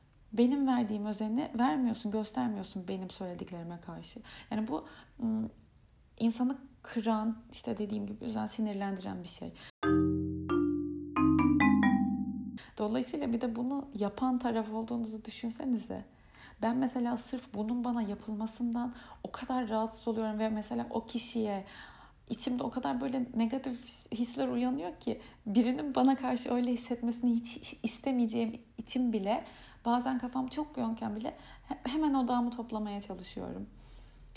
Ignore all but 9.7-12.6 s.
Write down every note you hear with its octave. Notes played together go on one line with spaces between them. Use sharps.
F2 C3 F3 D#4 G4
D4 F4
F2 D#3 C4 D#4
B3 D4
G#3 C4
G3 B3